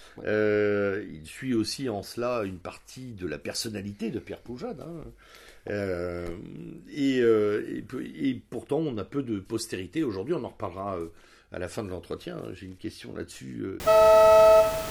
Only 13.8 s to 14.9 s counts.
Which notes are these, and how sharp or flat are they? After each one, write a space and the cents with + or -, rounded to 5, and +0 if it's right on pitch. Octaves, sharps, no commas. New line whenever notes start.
A4 +0 E5 -30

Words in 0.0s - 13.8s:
Il suit aussi en cela une partie de la personnalité de Pierre Poujade. Hein. Et, et, peu- et pourtant, on a peu de postérité aujourd'hui. On en reparlera à la fin de l'entretien. hein. J'ai une question là-dessus